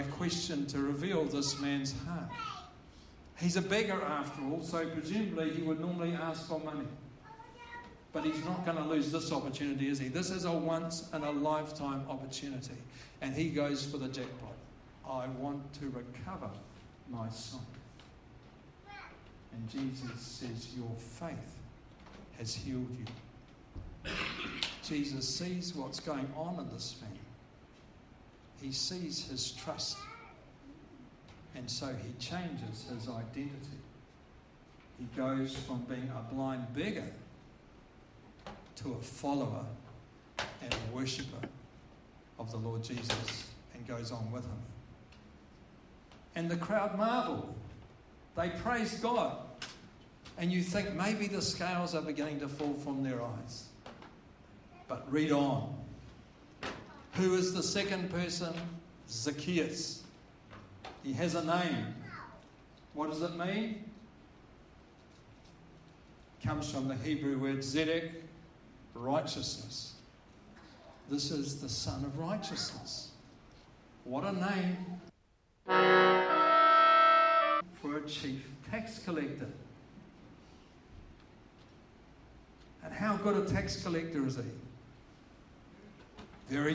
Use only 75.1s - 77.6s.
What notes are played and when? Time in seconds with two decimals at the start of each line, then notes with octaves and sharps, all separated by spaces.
75.68 D#3 F#3 B3
76.29 D#4 E5
77.41 D5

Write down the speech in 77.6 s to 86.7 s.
for a chief tax collector. And how good a tax collector is he? Very